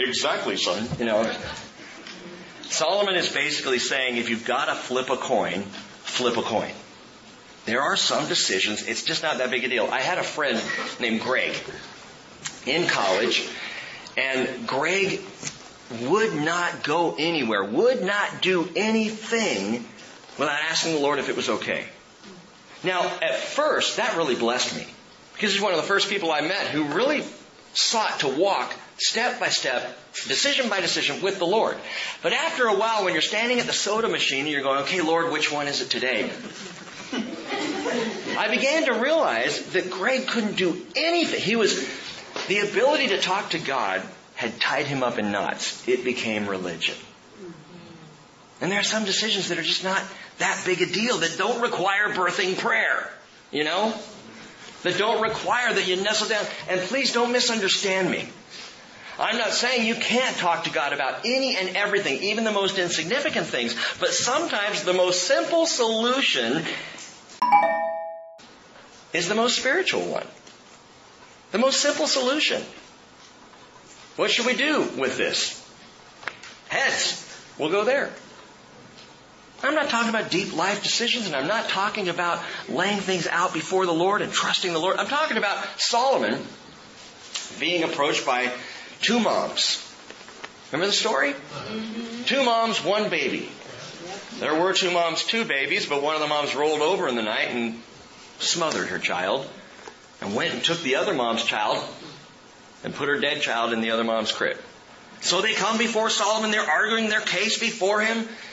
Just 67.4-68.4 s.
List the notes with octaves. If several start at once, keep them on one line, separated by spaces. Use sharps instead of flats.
B5
G#5
E5